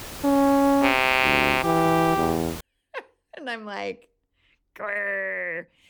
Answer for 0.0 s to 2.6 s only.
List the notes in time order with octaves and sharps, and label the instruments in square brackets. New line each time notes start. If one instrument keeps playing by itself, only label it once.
[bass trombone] C#4
[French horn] C3
[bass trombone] D2
[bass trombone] E3 [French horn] G4
[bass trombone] E2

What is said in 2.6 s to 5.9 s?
And i'm like Grr,